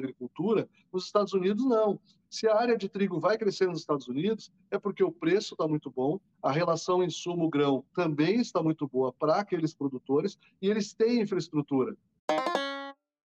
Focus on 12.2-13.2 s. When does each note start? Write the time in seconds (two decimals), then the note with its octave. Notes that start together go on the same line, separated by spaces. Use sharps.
12.29 D#3
12.38 C4
12.46 F4
12.55 C#4